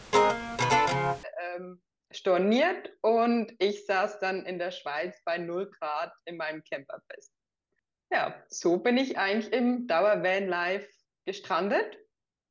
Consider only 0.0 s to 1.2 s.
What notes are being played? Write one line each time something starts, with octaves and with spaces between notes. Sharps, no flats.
G#3 C4 A#4 D#5
A#3
B2 D#3 B4
D4 F4 A4 B4
C#3 E3 F3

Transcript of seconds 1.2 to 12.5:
ähm, storniert und ich saß dann in der Schweiz bei 0 Grad in meinem Camper fest. Ja, so bin ich eigentlich im Dauer-Van-Life gestrandet